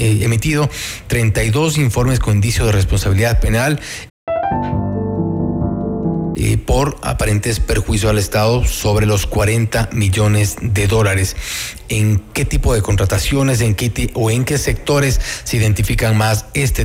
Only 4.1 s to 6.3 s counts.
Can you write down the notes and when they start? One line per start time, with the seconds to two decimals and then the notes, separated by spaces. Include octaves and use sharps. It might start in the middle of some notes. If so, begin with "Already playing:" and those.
4.28 E5
4.36 F5
4.43 G5
4.51 G1 A5
4.73 G2
4.95 A3
5.17 E3
5.39 G1
5.61 G2
5.83 A3
6.05 E3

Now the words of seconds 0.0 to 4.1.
emitido 32 informes con indicio de responsabilidad penal